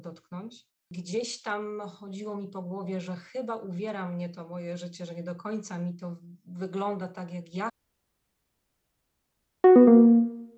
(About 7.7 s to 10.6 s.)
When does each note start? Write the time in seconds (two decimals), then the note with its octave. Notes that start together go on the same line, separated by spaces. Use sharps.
9.64 F#4
9.76 B3
9.87 A#3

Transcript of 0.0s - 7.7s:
dotknąć. Gdzieś tam chodziło mi po głowie, że chyba uwiera mnie to moje życie, że nie do końca mi to wygląda tak, jak ja